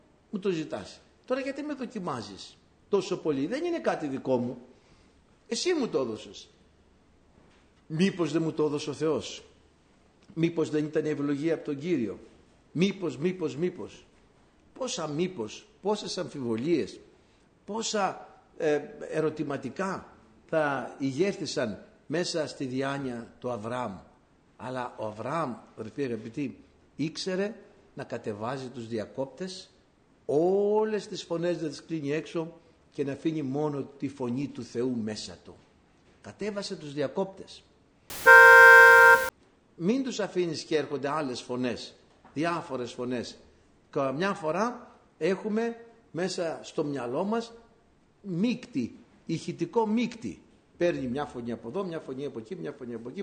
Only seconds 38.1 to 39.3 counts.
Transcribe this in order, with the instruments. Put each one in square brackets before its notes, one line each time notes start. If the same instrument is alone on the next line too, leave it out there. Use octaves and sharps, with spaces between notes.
[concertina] A#4 C5